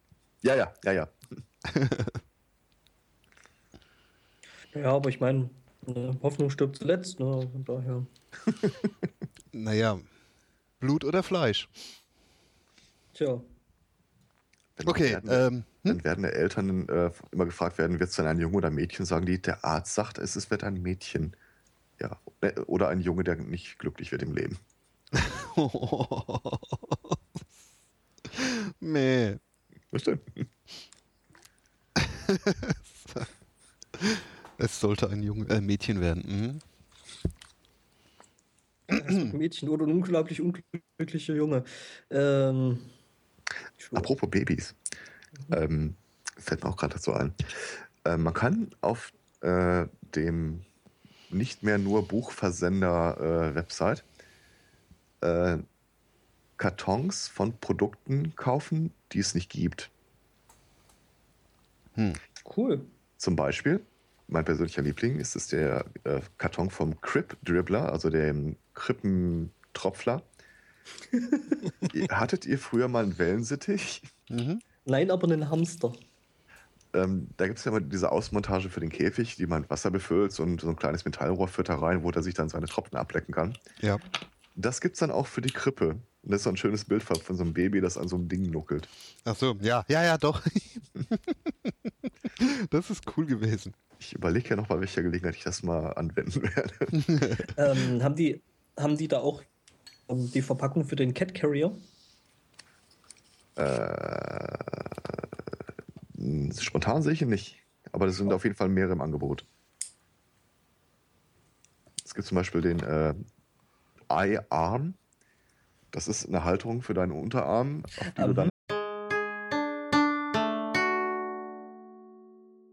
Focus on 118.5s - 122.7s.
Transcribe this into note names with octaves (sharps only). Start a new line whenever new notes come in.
G#3
G#4
D4
D4
A3
F#4